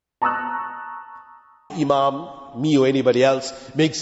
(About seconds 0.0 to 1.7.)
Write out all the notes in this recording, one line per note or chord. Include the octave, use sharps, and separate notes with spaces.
A5 A#5 C#6 D#6 E6 F#6